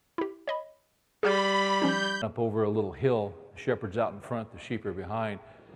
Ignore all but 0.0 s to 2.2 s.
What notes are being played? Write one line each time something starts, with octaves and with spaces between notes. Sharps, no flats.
E4 G4
C#5 D#5 B5
G3 G#4 B5 F6 G6
F3 C#4 D#4 G6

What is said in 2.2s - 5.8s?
up over a little hill. The shepherd's out in front, the sheep are behind.